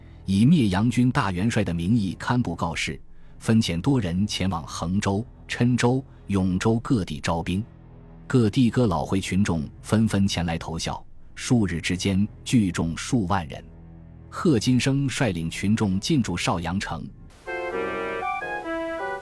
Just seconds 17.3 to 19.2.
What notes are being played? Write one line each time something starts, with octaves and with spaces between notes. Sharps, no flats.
F4 F#4 A4 C5
C2 F#2 G3
F#5 G5 D6
C#2 D#3 F3 F#5 G#5
E4
F#3 G4 B4